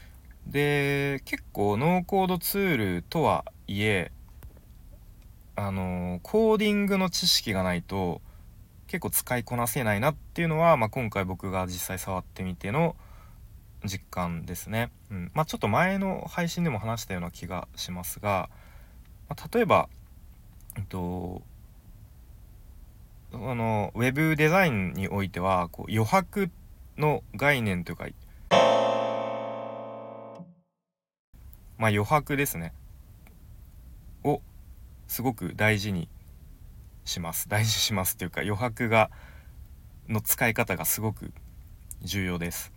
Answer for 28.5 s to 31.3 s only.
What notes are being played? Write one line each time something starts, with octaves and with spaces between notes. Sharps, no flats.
A#2 C#3 A3 C4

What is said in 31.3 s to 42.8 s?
まあ、余白ですね。を、すごく大事にします。大事しますっていうか、余白が、の使い方がすごく重要です。